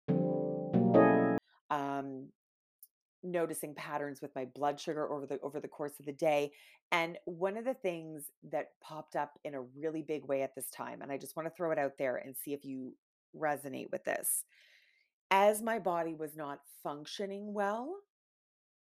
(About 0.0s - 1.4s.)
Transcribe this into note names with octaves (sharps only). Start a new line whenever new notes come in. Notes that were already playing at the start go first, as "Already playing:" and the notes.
D3 F3 G3 C4
B2 F#3 G3 A#3
C#4 E4 G#4 A4 C#5 D#5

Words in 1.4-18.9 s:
um, noticing patterns with my blood sugar over the over the course of the day. And one of the things that popped up in a really big way at this time, and I just want to throw it out there and see if you resonate with this. As my body was not functioning well,